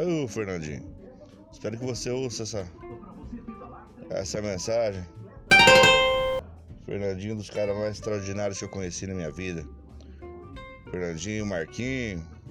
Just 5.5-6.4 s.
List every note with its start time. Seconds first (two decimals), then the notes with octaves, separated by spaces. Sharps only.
5.51 G5
5.59 A#5
5.67 C5
5.75 C6
5.83 C5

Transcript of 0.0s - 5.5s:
ô Fernandinho, espero que você ouça essa, essa mensagem.